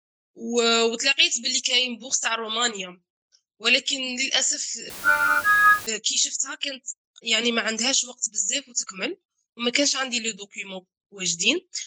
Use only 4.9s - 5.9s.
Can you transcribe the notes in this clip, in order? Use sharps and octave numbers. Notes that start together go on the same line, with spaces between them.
D4 D#6 F6 F#6
D#6 G#6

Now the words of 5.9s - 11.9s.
كي شفتها كانت يعني ما عندهاش وقت بزاف وتكمل وما كانش عندي les documents واجدين.